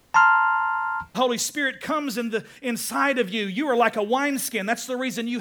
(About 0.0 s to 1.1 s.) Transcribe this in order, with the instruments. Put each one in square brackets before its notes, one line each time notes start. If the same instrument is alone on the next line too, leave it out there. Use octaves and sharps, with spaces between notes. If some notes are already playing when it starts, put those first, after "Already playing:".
[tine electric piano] A5 A#5 C6 F6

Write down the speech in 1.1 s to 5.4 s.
Holy Spirit comes in the, inside of you, you are like a wineskin. That's the reason you